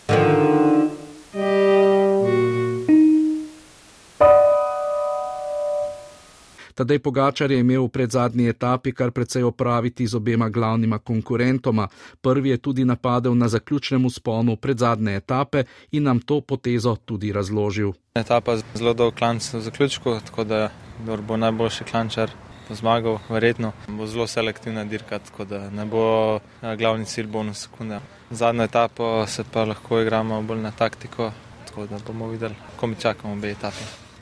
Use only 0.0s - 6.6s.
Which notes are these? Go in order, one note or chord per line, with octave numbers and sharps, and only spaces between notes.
D3 D#3 F3
G3 G4 D#5
A#2 F#4
D#4
D5 D#5 F#5 B5 D#6